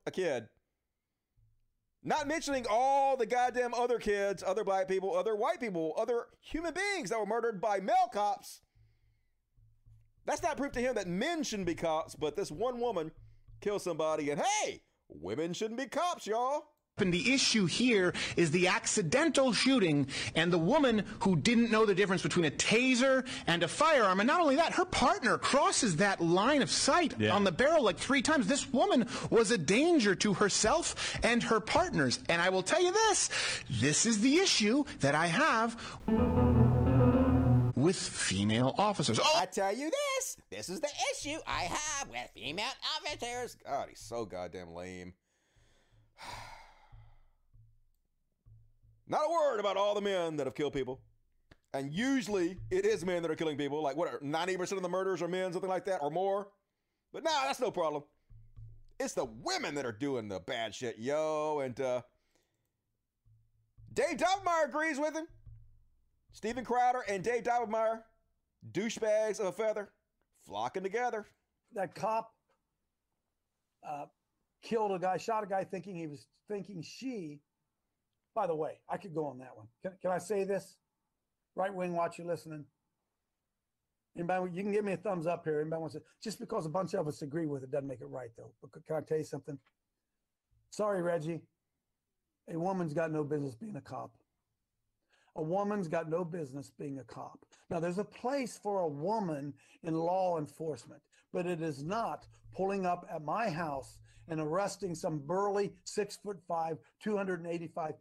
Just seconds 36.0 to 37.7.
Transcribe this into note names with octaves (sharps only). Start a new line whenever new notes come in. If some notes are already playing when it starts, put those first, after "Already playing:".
A3
E2 B3
B2 B3
E2 A3
B2
C4
E2
B3
E2 C4
B2
B2